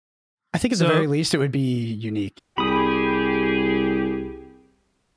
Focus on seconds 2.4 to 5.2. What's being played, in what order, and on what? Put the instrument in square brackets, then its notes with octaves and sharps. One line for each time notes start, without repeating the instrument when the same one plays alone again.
[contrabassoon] C2 [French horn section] G4 G#4 [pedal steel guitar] B5 D#6